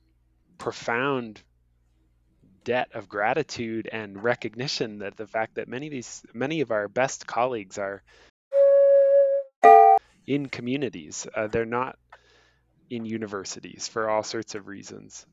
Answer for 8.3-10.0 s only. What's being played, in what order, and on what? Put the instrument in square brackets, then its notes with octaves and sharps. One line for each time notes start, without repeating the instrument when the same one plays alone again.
[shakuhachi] C#5
[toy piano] A4 F5 [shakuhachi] G5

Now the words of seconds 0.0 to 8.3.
profound debt of gratitude and recognition that the fact that many of these many of our best colleagues are